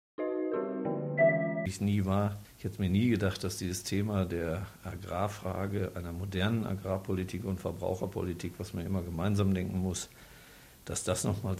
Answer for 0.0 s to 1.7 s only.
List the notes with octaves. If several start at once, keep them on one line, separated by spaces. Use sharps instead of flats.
D#4 F#4 B4 D#5
G3 C4 D#4 G4 A#4
D3 F3 A#3
E3 G#3 C#4 F4 E5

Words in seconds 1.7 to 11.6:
ich es nie war. Ich hätte mir nie gedacht, dass dieses Thema der Agrarfrage, einer modernen Agrarpolitik und Verbraucherpolitik, was man immer gemeinsam denken muss, dass das nochmal